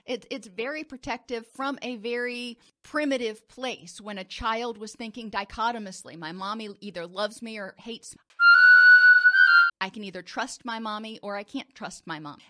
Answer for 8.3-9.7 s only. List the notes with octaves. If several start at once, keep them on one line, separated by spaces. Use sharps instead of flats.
F6
F#6
G6
F6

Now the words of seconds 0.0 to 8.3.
It, it's very protective from a very primitive place when a child was thinking dichotomously my mommy either loves me or hates me.